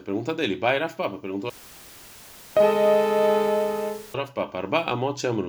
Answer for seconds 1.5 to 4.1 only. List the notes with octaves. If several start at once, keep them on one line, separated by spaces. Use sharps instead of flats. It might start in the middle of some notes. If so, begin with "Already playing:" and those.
G#3 A4 D#5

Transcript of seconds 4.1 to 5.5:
Rav Papa. Arba amot chamru,